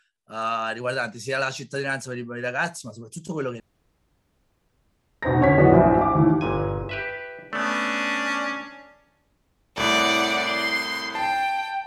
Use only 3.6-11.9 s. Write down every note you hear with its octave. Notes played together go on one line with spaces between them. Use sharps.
B2 D#4 C5 A#5 A#6
D3 C#4 C#5 B6
E3 F#3 B3 F#4 D5 D#5
A#1 A2 F#4 C5 D#5 E5
F5 D6
D#2 E3
G1 A#2 G#5
G4 B4 E5
A3 B3 C#4 D4
C2 A2 D5 F#5
C6
G5 A5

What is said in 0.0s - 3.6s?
uh, riguardanti sia la cittadinanza per i, per i ragazzi, ma soprattutto quello che è